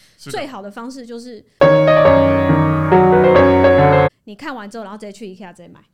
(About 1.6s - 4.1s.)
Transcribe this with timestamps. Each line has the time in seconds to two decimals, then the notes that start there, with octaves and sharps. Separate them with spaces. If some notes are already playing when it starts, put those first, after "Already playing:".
1.61 D#3 C#5
1.87 D#5
1.96 D5
2.05 F#2 C#5
2.49 D#3
2.92 F#3
3.12 B4
3.24 C5
3.35 F#2 C#5
3.64 C#5
3.78 D3
3.92 C5